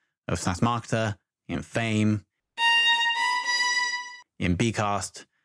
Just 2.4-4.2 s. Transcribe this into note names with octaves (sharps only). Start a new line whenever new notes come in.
A#5
B5
B5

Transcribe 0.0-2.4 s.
of SaaS Marketer, in Fame,